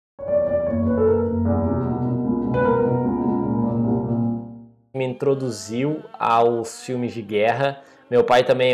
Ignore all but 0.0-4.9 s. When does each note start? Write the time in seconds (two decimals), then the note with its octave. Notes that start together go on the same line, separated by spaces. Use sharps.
0.19 C#5
0.28 E2 D5
0.47 E2 D5
0.66 F#1 C#5
0.86 F#1 B4
0.97 A4
1.07 F#1 A#4
1.27 F#1
1.45 E2
1.65 C3
1.85 B2
2.05 B2
2.24 C#2
2.45 B2
2.54 B4
2.65 B2 A#4
2.85 B2
3.04 C#2
3.24 C#2
3.43 A#2
3.64 A#2
3.84 C2
4.03 A#2